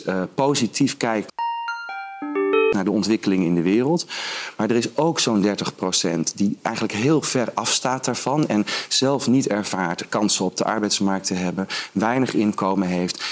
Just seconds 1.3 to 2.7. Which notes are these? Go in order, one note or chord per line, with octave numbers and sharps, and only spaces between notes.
A#5
F6
G5
D4
G4
A4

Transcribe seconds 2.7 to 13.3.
naar de ontwikkeling in de wereld. Maar er is ook zo'n 30 procent die eigenlijk heel ver afstaat daarvan en zelf niet ervaart kansen op de arbeidsmarkt te hebben, weinig inkomen heeft,